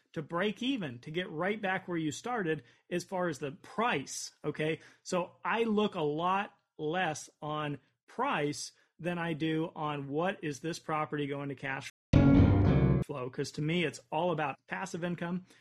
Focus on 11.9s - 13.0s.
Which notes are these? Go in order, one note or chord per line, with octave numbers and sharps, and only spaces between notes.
F#1 C#4
E1 D2 G2 F3
C2 D3 F#3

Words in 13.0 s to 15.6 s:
flow. Because to me, it's all about passive income